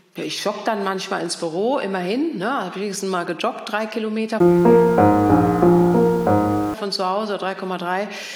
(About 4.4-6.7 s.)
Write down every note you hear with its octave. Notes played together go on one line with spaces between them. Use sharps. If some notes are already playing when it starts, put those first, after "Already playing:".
Already playing: F3
A#3
G#2
A#1
F3
A#3
G#2